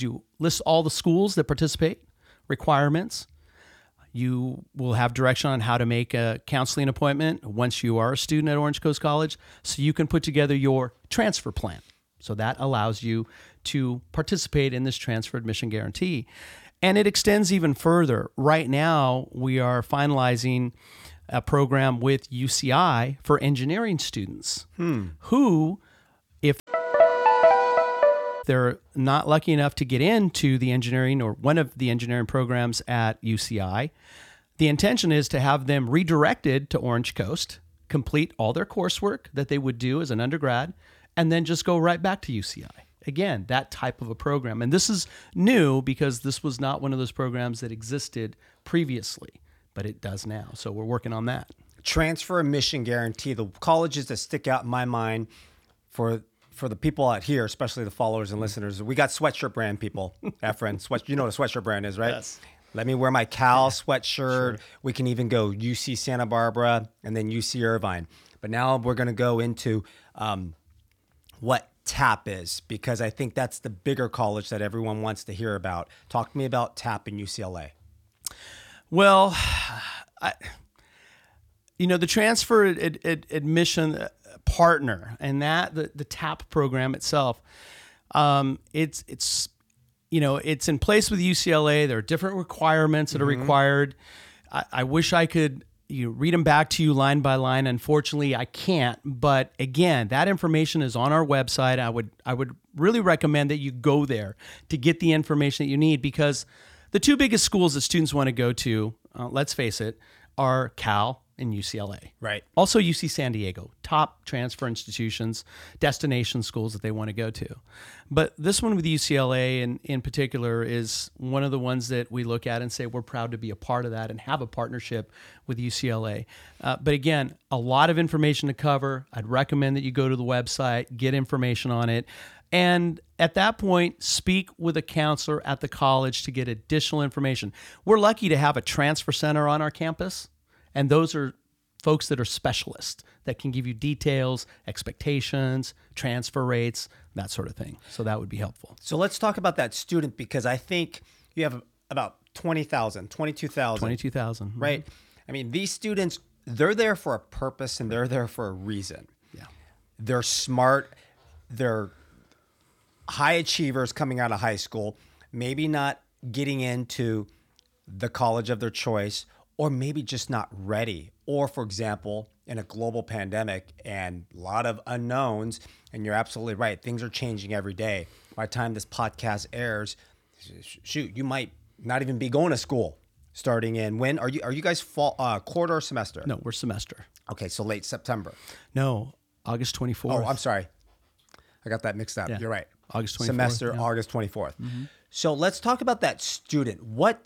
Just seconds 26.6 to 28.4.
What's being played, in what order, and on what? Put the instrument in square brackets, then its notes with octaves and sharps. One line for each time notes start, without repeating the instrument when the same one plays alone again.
[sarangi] B4 [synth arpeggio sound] E5
[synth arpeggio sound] D5
E5
A5
E5
G5
E5
D5